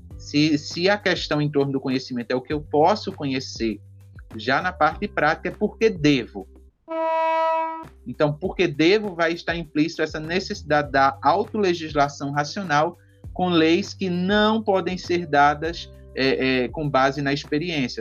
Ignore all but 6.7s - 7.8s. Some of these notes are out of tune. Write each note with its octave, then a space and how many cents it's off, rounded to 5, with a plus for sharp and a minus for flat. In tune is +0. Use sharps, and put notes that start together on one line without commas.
E4 -35